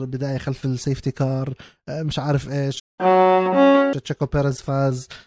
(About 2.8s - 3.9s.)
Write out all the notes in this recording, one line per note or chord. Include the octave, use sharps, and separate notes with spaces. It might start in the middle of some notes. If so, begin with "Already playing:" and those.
F#3
C#4